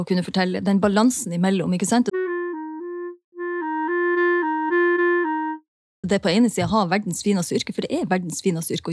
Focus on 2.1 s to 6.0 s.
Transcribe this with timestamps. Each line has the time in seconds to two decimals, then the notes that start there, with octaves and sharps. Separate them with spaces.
2.13 F#4
2.27 F4
2.53 D#4
2.80 F4
3.35 F4
3.62 D#4
3.88 F4
4.16 F4
4.43 D#4
4.70 F4
4.97 F4
5.24 D#4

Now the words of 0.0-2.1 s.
kunne fortelle. Den balansen imellom. ikke sant?